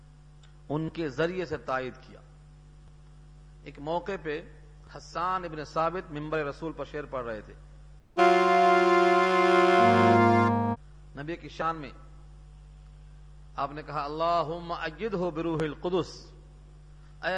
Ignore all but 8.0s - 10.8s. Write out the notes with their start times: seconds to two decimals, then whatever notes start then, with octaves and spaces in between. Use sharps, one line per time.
8.18 F#3 F4 F5
9.81 G#2 A#3